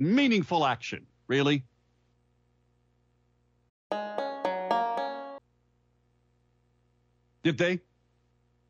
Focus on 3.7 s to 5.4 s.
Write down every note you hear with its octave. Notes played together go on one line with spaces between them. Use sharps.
G#3
C#4
F#3
A#3
C#4